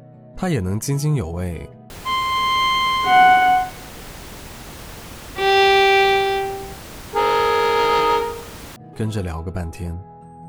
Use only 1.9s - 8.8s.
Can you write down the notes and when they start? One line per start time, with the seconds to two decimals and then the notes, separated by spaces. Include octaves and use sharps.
2.06 C6
3.06 F#5
5.39 G4
7.15 G#4 A#4